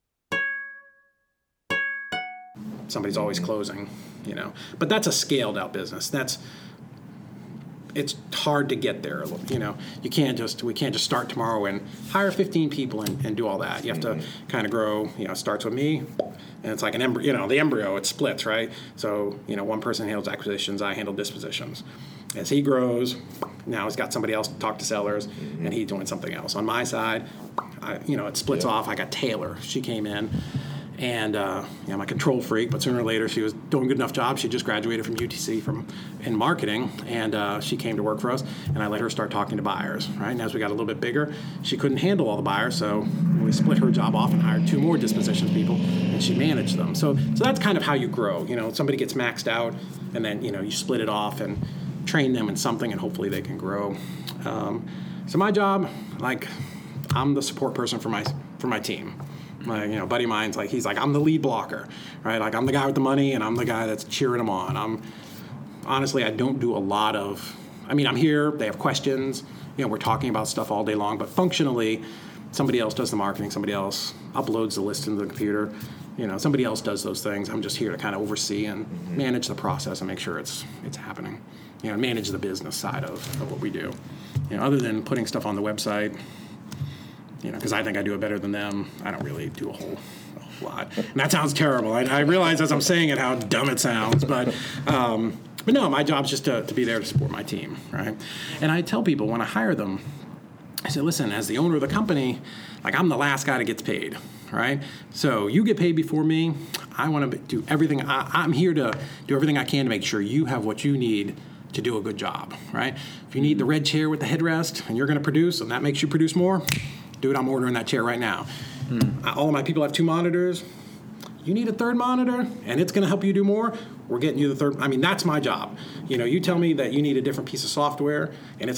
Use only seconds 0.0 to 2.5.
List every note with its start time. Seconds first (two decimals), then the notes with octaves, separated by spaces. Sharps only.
0.32 C#5
1.70 C#5
2.12 F#5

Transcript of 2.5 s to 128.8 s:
somebody's always closing you know. But that's a scaled out business. That's it's hard to get there you know. You can't just we can't just start tomorrow and hire 15 people and, and do all that. You have to mm-hmm. kind of grow you know it starts with me and it's like an embryo you know the embryo it splits right? So you know one person handles acquisitions i handle dispositions. As he grows now he's got somebody else to talk to sellers and mm-hmm. he's doing something else. On my side I, you know it splits Yeah. off. I got taylor. She came in and uh, you I'm a control freak, but sooner or later she was doing a good enough job. She just graduated from UTC from in marketing, and uh, she came to work for us. And I let her start talking to buyers. Right, and as we got a little bit bigger, she couldn't handle all the buyers, so we split her job off and hired two more dispositions people, and she managed them. So, so that's kind of how you grow. You know, somebody gets maxed out, and then you know you split it off and train them in something, and hopefully they can grow. Um, so my job, like, I'm the support person for my for my team. Like, you know, buddy of mine's like he's like I'm the lead blocker, right? Like I'm the guy with the money and I'm the guy that's cheering them on. I'm honestly I don't do a lot of. I mean, I'm here. They have questions. You know, we're talking about stuff all day long. But functionally, somebody else does the marketing. Somebody else uploads the list into the computer. You know, somebody else does those things. I'm just here to kind of oversee and mm-hmm. manage the process and make sure it's it's happening. You know, manage the business side of, of what we do. You know, other than putting stuff on the website, you know, because I think I do it better than them. I don't really do a whole, a whole lot. And that sounds terrible. I, I realize as I'm saying it how dumb it sounds, but um, but no, my job's just to, to be there to support my team, right? And I tell people when I hire them, I say, listen, as the owner of the company, like I'm the last guy that gets paid, right? So you get paid before me. I want to do everything. I, I'm here to do everything I can to make sure you have what you need to do a good job, right? If you need the red chair with the headrest and you're going to produce, and that makes you produce more, dude, I'm ordering that chair right now. Uh, All of my people have two monitors. You need a third monitor, and it's going to help you do more. We're getting you the third. I mean, that's my job. You know, you tell me that you need a different piece of software, and it's